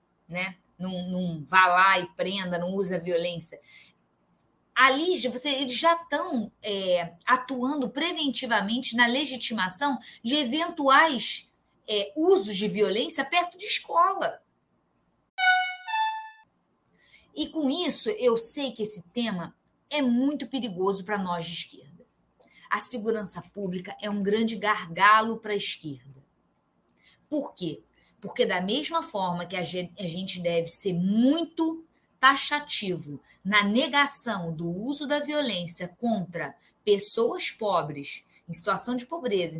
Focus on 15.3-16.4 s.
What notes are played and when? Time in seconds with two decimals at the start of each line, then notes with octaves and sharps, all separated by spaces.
15.38 F#5
15.88 A5